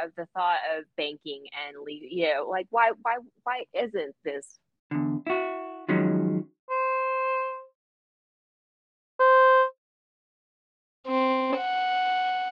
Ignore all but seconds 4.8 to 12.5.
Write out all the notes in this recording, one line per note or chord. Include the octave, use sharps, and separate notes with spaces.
E2 D3
E4 F#4
D#3 F3 F#3 G#3 C#4
C5
C5
C4
F#5